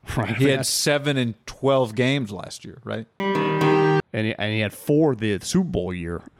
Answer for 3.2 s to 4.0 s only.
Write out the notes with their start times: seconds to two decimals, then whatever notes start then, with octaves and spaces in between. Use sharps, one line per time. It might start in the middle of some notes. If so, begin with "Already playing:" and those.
Already playing: G3
3.35 D#3
3.61 D#3 G4